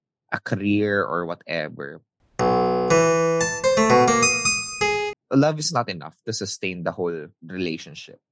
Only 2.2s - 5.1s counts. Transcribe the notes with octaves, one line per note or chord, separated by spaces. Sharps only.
B1
E3
A5
C5
A3
B2
A#3
D#6
D#6
G#4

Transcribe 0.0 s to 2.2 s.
a career or whatever,